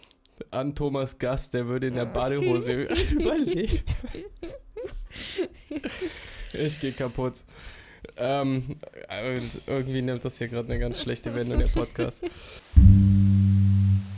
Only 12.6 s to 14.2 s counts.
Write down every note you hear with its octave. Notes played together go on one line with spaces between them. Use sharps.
G2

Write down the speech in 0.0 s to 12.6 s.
An Thomas Gast, der würde in der Badehose überleben. Ich gehe kaputt. Ähm, irgendwie nimmt das hier gerade eine ganz schlechte Wendung, der Podcast.